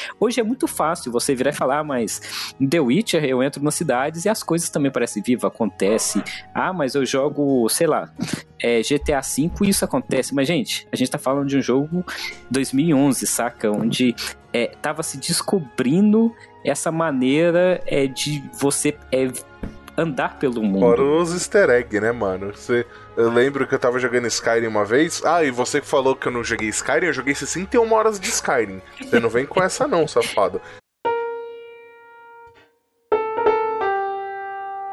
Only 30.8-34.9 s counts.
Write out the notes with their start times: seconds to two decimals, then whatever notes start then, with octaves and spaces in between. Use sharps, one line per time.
31.05 A#4
33.12 A4
33.37 A#4
33.46 A4
33.81 G4